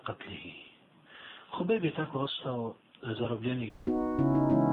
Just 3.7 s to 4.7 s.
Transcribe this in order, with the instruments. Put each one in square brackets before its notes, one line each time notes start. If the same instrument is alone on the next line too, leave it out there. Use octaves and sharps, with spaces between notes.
[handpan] B3 D#4 F#4
C#3 C#4 E4
D#4
E3 G#3 B3 C#4 E4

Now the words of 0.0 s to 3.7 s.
katlihi. Hubejb je tako ostao zarobljeni